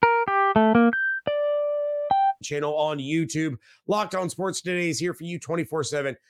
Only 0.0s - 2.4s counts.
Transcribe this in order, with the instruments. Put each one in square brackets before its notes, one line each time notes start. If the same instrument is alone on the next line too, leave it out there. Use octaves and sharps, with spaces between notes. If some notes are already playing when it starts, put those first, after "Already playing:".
[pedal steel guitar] A#4
G4
A3
A#3
G6
D5
G5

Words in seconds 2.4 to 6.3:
channel on YouTube. Locked On Sports Today is here for you 24 7,